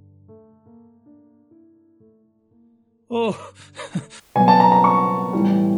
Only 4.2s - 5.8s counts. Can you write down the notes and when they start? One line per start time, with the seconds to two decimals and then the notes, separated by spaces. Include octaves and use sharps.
4.35 B2 F#3 G#5
4.48 A5
4.60 A#5
4.72 A#5
4.84 C#6
5.33 A2 E3 G3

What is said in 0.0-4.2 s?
¡Oh!